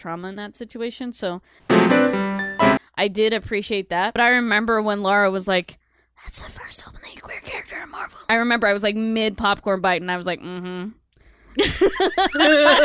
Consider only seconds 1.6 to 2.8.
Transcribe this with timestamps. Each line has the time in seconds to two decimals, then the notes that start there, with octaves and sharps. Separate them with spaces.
1.70 C3 F3 F#3 G#3 A3
1.90 C4 D4 B4 D5
2.13 G3
2.39 A6
2.59 D2 C3 G#3 C#4 E5 B5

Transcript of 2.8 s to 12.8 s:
I did appreciate that. But I remember when Laura was like, "That's the first openly queer character in Marvel." I remember I was like mid popcorn bite, and I was like, "Mm-hmm."